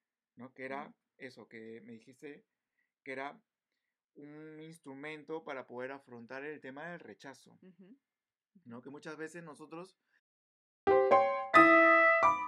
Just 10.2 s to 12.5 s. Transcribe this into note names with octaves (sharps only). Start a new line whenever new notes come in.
G4 C5
C#5 G5 C6
E4 E5 D#6 A6
B5 D6